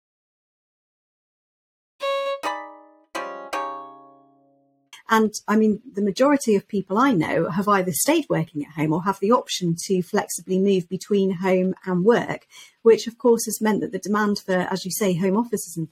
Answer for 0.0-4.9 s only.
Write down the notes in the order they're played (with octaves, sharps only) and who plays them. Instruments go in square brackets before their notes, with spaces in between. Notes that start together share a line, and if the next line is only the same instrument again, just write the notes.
[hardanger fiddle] C#5
[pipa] D#4 G#4 D5 B5
F3 G3 G#3 C#4
C#3 D#4 G4 C#5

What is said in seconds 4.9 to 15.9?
And I mean, the majority of people I know have either stayed working at home or have the option to flexibly move between home and work, which of course has meant that the demand for, as you say, home offices and